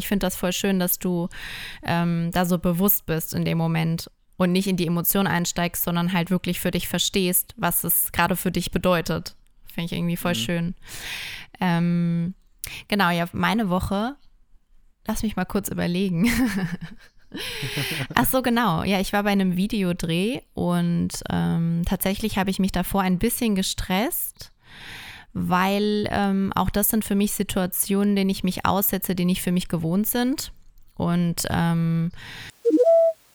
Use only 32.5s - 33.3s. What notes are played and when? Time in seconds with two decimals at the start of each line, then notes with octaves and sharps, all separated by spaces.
32.65 A#4
32.72 D#4
32.78 B4
32.85 E5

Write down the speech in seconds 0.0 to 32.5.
ich finde das voll schön, dass du ähm, da so bewusst bist in dem Moment und nicht in die Emotion einsteigst, sondern halt wirklich für dich verstehst, was es gerade für dich bedeutet. Finde ich irgendwie voll Mhm. schön. Ähm, genau, ja, meine Woche. Lass mich mal kurz überlegen. Ach so, genau. Ja, ich war bei einem Videodreh und ähm, tatsächlich habe ich mich davor ein bisschen gestresst, weil ähm, auch das sind für mich Situationen, denen ich mich aussetze, die nicht für mich gewohnt sind. Und ähm,